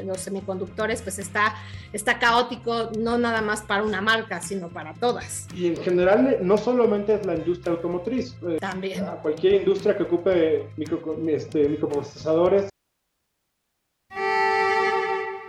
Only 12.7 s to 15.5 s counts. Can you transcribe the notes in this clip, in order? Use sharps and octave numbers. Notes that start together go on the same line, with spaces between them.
G4 A4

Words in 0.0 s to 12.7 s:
los semiconductores pues está, está caótico, no nada más para una marca, sino para todas. Y en general no solamente es la industria automotriz, eh, también. cualquier industria que ocupe micro, este, microprocesadores